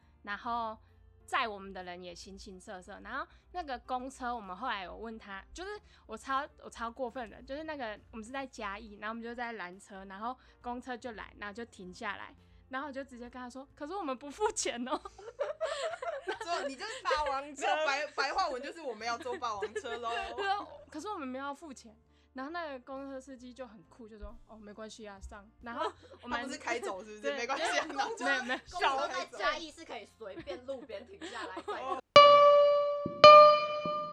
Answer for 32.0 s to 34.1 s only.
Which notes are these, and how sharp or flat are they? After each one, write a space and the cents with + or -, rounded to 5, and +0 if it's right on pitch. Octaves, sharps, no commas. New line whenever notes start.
D5 -25
D5 +35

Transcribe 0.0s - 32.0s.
然后载我们的人也形形色色。然后那个公车，我们后来有问他，就是我超我超过分的，就是那个我们是在嘉义，然后我们就在拦车，然后公车就来，然后就停下来。然后我就直接跟他说：“可是我们不付钱哦。说你就是霸王车白白话文，就是我们要坐霸王车喽。他说：“可是我们没有要付钱。”然后那个公车司机就很酷，就说：“哦，没关系啊，上。”然后我们他不是 开走是不是？对没关系啊，没有没有，公车在嘉义是可以随便路边停下来 载客的吗？